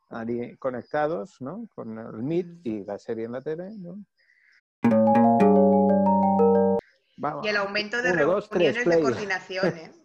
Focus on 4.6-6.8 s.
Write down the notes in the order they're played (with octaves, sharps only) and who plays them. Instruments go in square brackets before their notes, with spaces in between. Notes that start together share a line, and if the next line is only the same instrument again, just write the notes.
[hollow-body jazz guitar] A#2
[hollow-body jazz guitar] A2 [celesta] C#5
[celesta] G#5
[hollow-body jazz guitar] A#2
[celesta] F5
[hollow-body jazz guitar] G2 [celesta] G#4
[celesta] C#5
G#5
D5
A#5
G5
A#4
D5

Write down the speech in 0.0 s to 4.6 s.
conectados, ¿no? Con el Meet y la serie en la tele, ¿no?